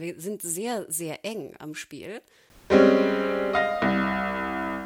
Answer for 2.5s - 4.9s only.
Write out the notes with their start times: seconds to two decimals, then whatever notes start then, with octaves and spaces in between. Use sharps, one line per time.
2.70 G3 G#3 C4 C#4
3.53 D#5 F5 A#6
3.82 C2